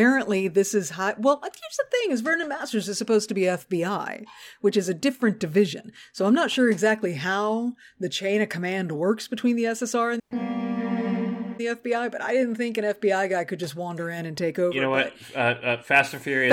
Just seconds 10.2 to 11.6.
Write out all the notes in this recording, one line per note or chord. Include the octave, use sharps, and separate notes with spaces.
G3 A#3 B3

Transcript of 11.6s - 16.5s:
the FBI. But I didn't think an FBI guy could just wander in and take over. you know what? Uh, uh, Fast and Furious.